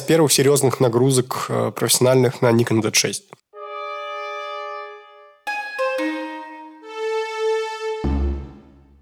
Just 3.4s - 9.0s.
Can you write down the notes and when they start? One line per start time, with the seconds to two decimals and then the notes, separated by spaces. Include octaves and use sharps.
3.56 G#4 D5
5.47 G#5
5.79 C5
5.98 D#4
6.81 A4
8.04 C#2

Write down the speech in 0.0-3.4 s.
первых серьезных нагрузок э, профессиональных на Nikon Z6.